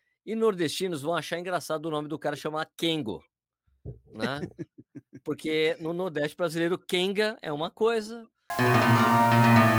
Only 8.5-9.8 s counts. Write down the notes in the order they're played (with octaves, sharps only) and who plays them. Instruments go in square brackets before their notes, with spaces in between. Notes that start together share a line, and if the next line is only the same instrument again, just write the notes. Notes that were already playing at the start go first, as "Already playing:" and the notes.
Already playing: [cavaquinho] F5 G#5 C6
[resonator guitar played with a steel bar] B2
A#2
A2
A#2
[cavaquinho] D5 F5 A#5
[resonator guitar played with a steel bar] A#2
A#2
A2